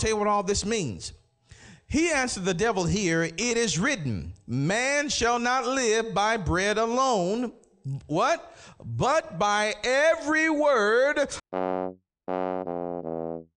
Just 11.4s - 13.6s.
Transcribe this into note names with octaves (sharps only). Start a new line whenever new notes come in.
F#2
F#2
F2
E2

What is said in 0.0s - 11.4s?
tell you what all this means. He answered the devil here, It is written, Man shall not live by bread alone. What? But by every word